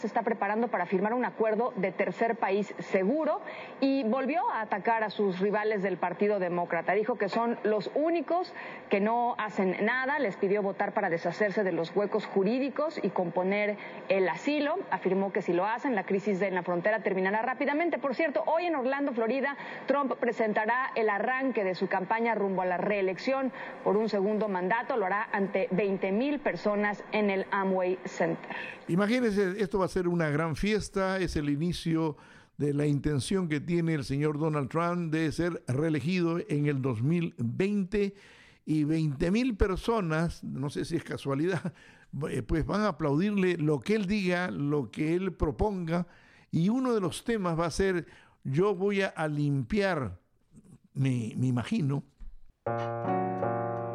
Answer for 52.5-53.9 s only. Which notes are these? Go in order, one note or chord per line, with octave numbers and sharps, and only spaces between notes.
A#2
F#3 C#4 F#4
A#2